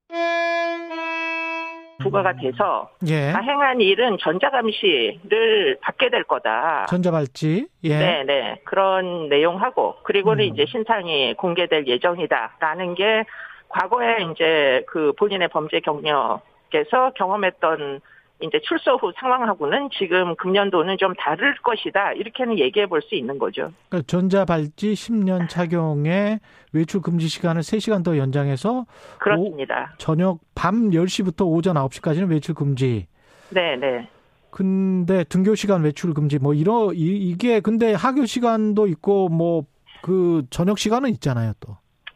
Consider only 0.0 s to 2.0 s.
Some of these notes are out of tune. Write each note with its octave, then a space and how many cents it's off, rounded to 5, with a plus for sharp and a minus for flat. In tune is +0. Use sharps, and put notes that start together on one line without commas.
E4 +45
E4 -10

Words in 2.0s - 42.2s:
부과가 돼서 예. 다행한 일은 전자감시를 받게 될 거다. 전자발찌. 예. 네, 네. 그런 내용하고, 그리고는 음. 이제 신상이 공개될 예정이다라는 게 과거에 이제 그 본인의 범죄 경력에서 경험했던 이제 출소 후 상황하고는 지금 금년도는 좀 다를 것이다. 이렇게는 얘기해 볼 수 있는 거죠. 그러니까 전자발찌 10년 착용에 외출 금지 시간을 3시간 더 연장해서 그렇습니다. 저녁 밤 10시부터 오전 9시까지는 외출 금지. 네, 네. 근데 등교 시간 외출 금지 뭐 이러 이- 이게 근데 학교 시간도 있고 뭐 그 저녁 시간은 있잖아요, 또.